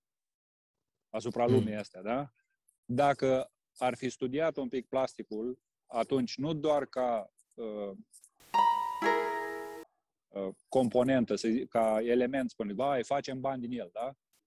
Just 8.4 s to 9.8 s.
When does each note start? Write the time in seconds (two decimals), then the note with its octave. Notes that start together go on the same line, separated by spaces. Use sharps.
8.54 A#5 B5
9.02 E4 G#4 A#4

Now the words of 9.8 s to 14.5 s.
uh, componentă, să zic, ca element, spune, ba, facem bani din el, da?